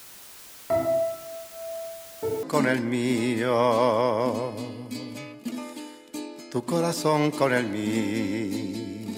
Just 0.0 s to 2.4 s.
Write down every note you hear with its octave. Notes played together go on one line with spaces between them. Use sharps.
E5
A4